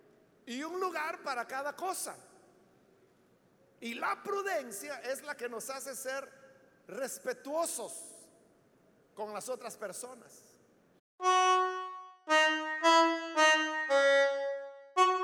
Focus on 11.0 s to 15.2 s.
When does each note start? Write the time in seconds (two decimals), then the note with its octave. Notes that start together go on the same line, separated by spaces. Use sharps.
11.22 F#4
12.29 D#4
12.83 E4
13.36 D#4
13.90 C#4
14.97 F#4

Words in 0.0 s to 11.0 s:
y un lugar para cada cosa. Y la prudencia es la que nos hace ser respetuosos con las otras personas.